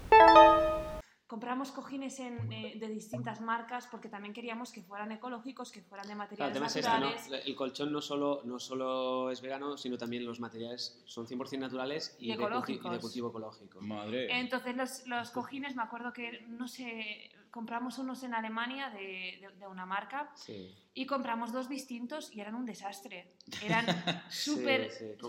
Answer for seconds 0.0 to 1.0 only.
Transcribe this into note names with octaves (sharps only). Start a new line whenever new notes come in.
A4
E4
A5
D#5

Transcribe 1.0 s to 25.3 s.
compramos cojines en, eh, de distintas marcas porque también queríamos que fueran ecológicos, que fueran de Claro, el materiales tema es este, ¿no? naturales. El colchón no solo, no solo es vegano, sino también los materiales son 100% naturales y, y de cultivo ecológico. Madre. Entonces los, los cojines, me acuerdo que, no sé, compramos unos en Alemania de, de- de una marca Sí. y compramos dos distintos y eran un desastre. Eran súper... Sí, sí.